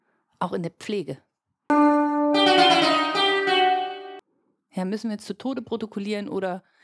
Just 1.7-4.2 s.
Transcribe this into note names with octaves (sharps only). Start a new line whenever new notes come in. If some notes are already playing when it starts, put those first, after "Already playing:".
Already playing: D4
G4
F#4
F4
E4
D#4
G4
F#4